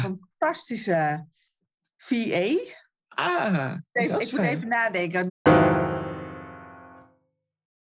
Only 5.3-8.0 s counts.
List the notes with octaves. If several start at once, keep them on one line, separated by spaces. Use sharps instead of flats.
F2 G#2 C3 D#3 E3 F#3